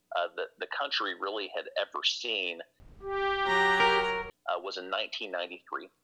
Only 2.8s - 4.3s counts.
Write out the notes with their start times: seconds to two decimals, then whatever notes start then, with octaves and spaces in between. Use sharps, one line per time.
3.02 G4
3.46 F#3 A#5
3.80 A#4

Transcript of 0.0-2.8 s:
uh, that the country really had ever seen